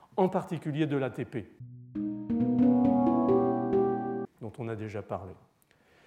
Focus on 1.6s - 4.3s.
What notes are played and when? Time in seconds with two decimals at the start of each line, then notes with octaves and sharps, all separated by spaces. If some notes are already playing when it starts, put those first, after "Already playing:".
Already playing: B2
1.95 G#3 D#4
2.30 A#3
2.40 B2 B3
2.59 B3
2.62 C#4
2.85 G#3 C#4
3.07 E4
3.29 B2 G4
3.73 G#3 G4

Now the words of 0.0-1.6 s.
en particulier de l'ATP,